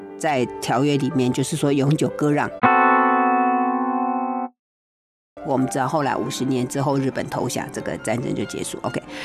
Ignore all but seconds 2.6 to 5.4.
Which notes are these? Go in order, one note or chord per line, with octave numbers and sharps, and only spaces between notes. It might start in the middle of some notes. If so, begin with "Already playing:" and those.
B3 C4 F#4 A4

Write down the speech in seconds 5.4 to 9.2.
我们知道后来五十年之后，日本投降，这个战争就结束。OK，